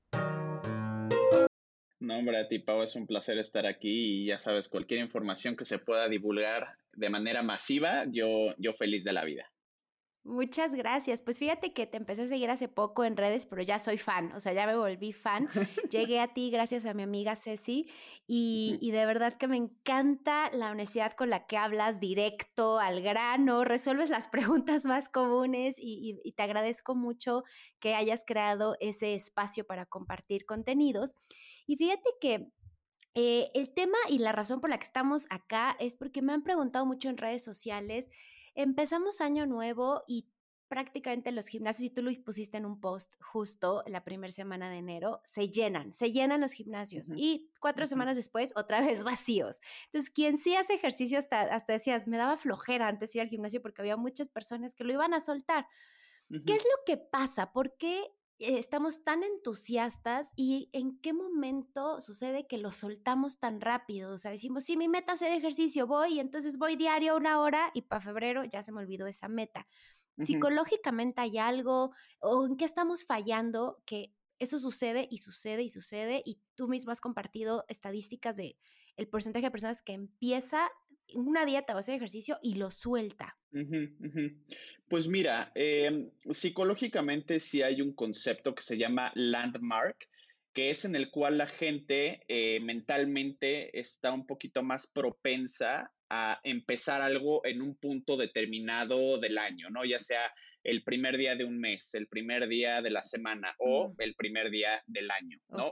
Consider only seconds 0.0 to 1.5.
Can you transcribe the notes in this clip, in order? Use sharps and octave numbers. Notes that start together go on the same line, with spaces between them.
D#3 F#3
A2
A#4 C5
C#4 D4 E4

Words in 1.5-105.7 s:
No, hombre, a ti, Pau, es un placer estar aquí y ya sabes, cualquier información que se pueda divulgar de manera masiva, yo, yo feliz de la vida. Muchas gracias. Pues fíjate que te empecé a seguir hace poco en redes, pero ya soy fan, o sea, ya me volví fan. Llegué a ti gracias a mi amiga Ceci y, y, de verdad que me encanta la honestidad con la que hablas directo al grano, resuelves las preguntas más comunes y, y te agradezco mucho que hayas creado ese espacio para compartir contenidos. Y fíjate que eh, el tema y la razón por la que estamos acá es porque me han preguntado mucho en redes sociales Empezamos año nuevo y prácticamente los gimnasios, y tú lo pusiste en un post justo la primera semana de enero, se llenan, se llenan los gimnasios y cuatro semanas después otra vez vacíos. Entonces, quien sí hace ejercicio hasta, hasta decías, me daba flojera antes ir al gimnasio porque había muchas personas que lo iban a soltar. ¿Qué es lo que pasa? ¿Por qué estamos tan entusiastas y en qué momento sucede que lo soltamos tan rápido. O sea, decimos, sí, mi meta es hacer ejercicio, voy, y entonces voy diario una hora y para febrero ya se me olvidó esa meta. Psicológicamente hay algo o en qué estamos fallando que eso sucede y sucede y sucede y tú mismo has compartido estadísticas de el porcentaje de personas que empieza una dieta o hacer ejercicio y lo suelta. Pues mira, em, psicológicamente sí hay un concepto que se llama landmark, que es en el cual la gente eh, mentalmente está un poquito más propensa a empezar algo en un punto determinado del año, ¿no? Ya sea el primer día de un mes, el primer día de la semana o mm. el primer día del año, ¿no?